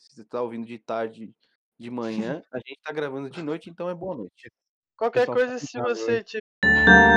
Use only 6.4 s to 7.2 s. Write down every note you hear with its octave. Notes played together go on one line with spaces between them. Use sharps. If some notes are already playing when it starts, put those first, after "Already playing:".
D2 A6
D3 G3 A#3 G6